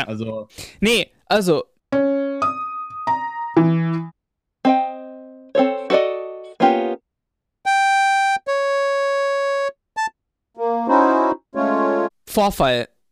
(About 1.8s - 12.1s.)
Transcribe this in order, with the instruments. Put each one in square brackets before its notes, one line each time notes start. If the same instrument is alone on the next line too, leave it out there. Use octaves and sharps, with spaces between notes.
[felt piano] C#4
D#6
A#5
E3
[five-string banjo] C4 D#5 G5
C4 A4 C5 C#5
F#4 A4 B4 D5 D#5
A#3 B3 C#4 F4 G4
[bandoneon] G5
C#5
A5
[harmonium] A#3
C#4 D#4 E4 F#4 C5
G#3 A3 C#4 F4 C#5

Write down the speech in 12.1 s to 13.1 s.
Vorfall.